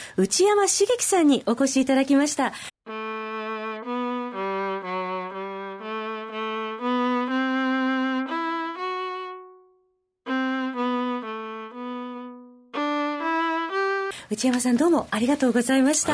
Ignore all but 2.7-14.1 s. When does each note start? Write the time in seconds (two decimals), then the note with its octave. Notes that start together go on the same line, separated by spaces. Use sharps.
2.87 A3
3.85 B3
4.35 G3
4.85 F#3
5.34 G3
5.82 A3
6.32 A3
6.82 B3
7.30 C4
8.29 E4
8.78 F#4
10.27 C4
10.76 B3
11.25 A3
11.74 B3
12.74 D4
13.23 E4
13.72 G4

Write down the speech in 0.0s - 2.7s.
内山茂樹さんにお越しいただきました。